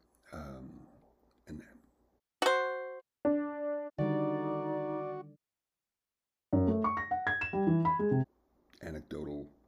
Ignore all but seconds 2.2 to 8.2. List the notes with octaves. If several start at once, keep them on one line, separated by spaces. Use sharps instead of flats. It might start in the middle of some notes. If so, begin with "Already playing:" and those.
F#4 C5
D4
D3 D#3 G3 D#4 F#4 D5
F#2
A3
C#6
A#6
F#5
G#6
E7
G3
E3
B5
G#3
C3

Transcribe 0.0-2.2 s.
um, an